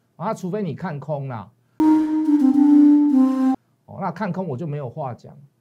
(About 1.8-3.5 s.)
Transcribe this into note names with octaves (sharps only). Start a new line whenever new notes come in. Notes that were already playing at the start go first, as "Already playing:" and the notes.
Already playing: D#4
D4
C4
D4
C4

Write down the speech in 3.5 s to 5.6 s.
哦，那看空我就没有话讲。